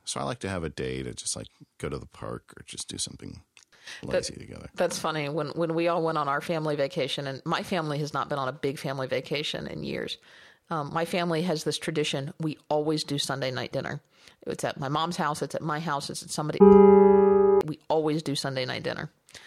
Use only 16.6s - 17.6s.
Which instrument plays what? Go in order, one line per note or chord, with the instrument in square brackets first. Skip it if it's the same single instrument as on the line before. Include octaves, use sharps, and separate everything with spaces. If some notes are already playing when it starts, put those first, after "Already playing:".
Already playing: [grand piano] G3 G#4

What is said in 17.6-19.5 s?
We always do Sunday night dinner.